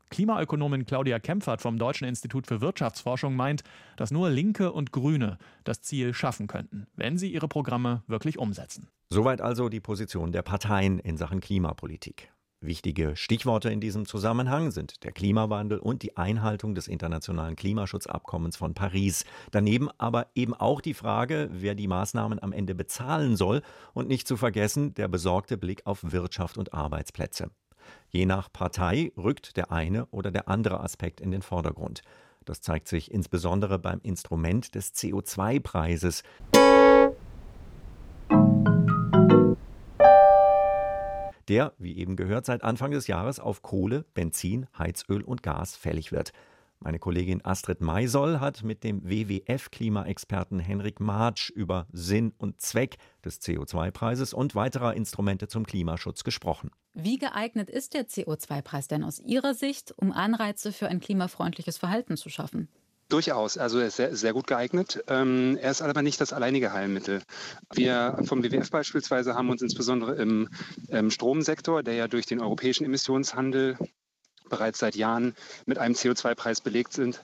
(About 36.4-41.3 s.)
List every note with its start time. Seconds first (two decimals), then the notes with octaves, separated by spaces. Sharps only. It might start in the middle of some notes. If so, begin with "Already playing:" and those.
36.54 C#4 A4 B4
38.30 A2 D3 F#3 G#3 A#3 D#4
38.66 A#2 E3 F3
38.88 D#6 F6
39.13 A2 E3 F#3 G#3 F#4
39.30 B3 D#4 F#4 A#4 B4
40.00 D5 G5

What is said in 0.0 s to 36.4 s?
Klimaökonomin Claudia Kempfert vom Deutschen Institut für Wirtschaftsforschung meint, dass nur Linke und Grüne das Ziel schaffen könnten, wenn sie ihre Programme wirklich umsetzen. Soweit also die Position der Parteien in Sachen Klimapolitik. Wichtige Stichworte in diesem Zusammenhang sind der Klimawandel und die Einhaltung des internationalen Klimaschutzabkommens von Paris. Daneben aber eben auch die Frage, wer die Maßnahmen am Ende bezahlen soll und nicht zu vergessen der besorgte Blick auf Wirtschaft und Arbeitsplätze. Je nach Partei rückt der eine oder der andere Aspekt in den Vordergrund. Das zeigt sich insbesondere beim Instrument des CO2-Preises,